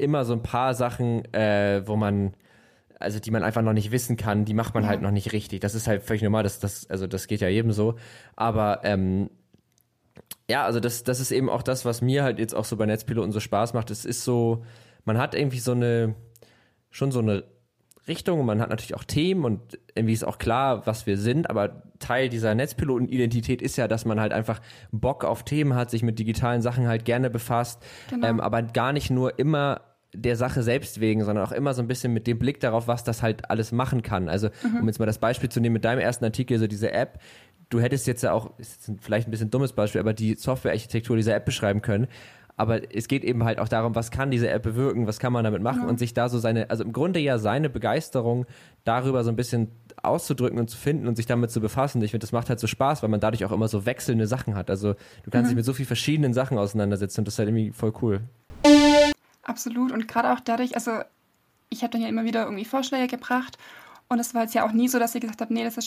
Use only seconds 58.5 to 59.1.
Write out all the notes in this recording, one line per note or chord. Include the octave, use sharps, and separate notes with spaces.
D4